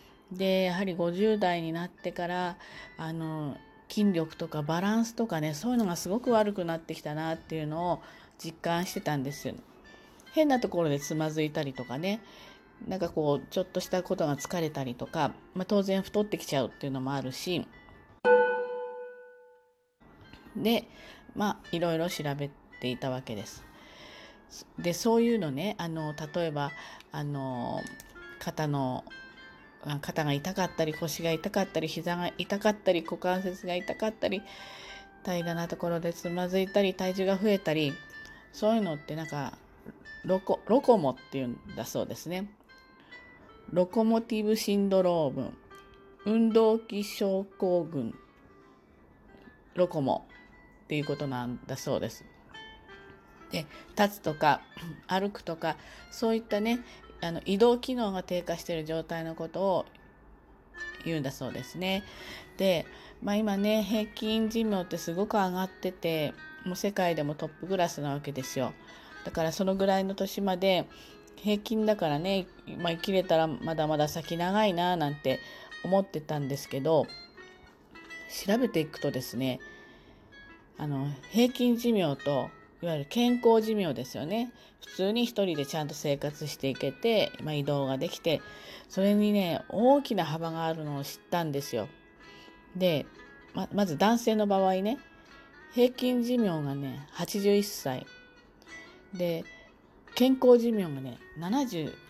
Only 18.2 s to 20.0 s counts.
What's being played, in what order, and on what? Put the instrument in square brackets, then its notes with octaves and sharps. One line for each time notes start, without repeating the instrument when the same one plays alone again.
[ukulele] B4 A5